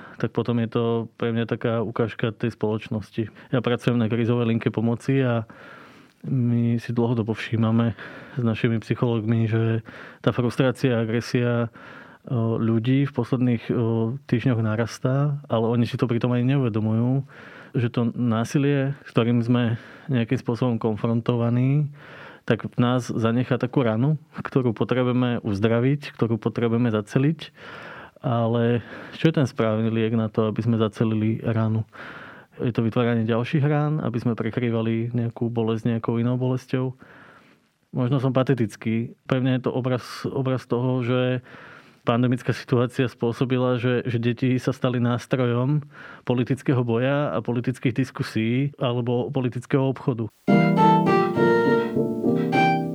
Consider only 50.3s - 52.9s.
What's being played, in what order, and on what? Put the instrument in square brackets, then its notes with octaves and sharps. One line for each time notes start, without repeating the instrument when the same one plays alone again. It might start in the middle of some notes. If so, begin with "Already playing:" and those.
[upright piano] E3 G3 A#3 [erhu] F5
[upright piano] E3 G3 A#3 [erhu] A4
[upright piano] A#2 F3 A3 [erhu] G4
[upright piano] A#2 F3 A3 [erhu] A#4
[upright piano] A#2 A3 D4
A#2 A3 D4
C3 E3 A#3 D4 G4
[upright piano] C3 E3 A#3 D4 G4 [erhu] G5